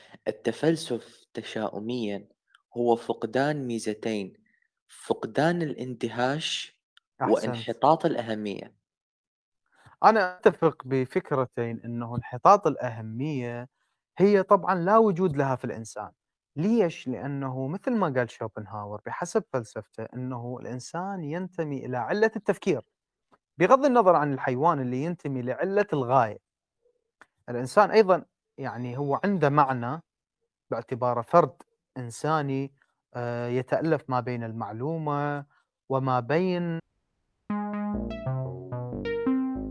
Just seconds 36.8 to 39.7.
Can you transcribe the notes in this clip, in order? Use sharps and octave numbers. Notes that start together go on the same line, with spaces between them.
G#3
G#3
A#1
E5
C3
F#2
B2
G1
A#4
C4
G#1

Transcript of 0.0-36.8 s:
التفلسف تشاؤميا هو فقدان ميزتين. فقدان الإندهاش أحسنت. وانحطاط الأهمية. أنا أتفق بفكرتين أنه انحطاط الأهمية هي طبعا لا وجود لها في الإنسان. ليش؟ لأنه مثل ما قال شوبنهاور بحسب فلسفته أنه الإنسان ينتمي إلى علة التفكير بغض النظر عن الحيوان اللي ينتمي لعلة الغاية الإنسان أيضا يعني هو عنده معنى باعتباره فرد إنساني آه، يتألف ما بين المعلومة وما بين